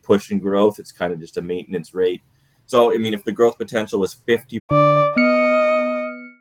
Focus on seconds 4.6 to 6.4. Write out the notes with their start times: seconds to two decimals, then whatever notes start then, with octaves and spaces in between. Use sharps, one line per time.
4.71 D3 D5
5.17 B3 D#5 F6 C#7